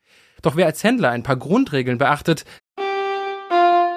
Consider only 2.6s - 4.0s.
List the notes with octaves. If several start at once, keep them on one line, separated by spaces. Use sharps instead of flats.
G4
F4